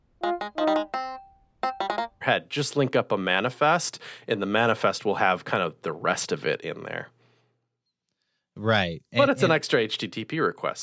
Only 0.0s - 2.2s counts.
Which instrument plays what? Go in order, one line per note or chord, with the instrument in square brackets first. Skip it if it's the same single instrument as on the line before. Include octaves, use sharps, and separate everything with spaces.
[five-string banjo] G#3 [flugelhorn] F4
[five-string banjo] G#3
[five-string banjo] F3 [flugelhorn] D#4
[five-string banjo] G3
G#3
C4
C4
G3
G#3
A#3